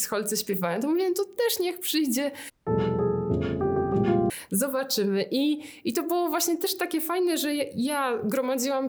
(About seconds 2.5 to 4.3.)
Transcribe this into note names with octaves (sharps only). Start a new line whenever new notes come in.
F1 E2 B2 G3 A4
G#4
G1 F2 C#3 F3 A3
G4
G4
C2 A#2 F3 G#3 G4
F4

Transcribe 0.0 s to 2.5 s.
scholce śpiewają. To mówię, no to też niech przyjdzie,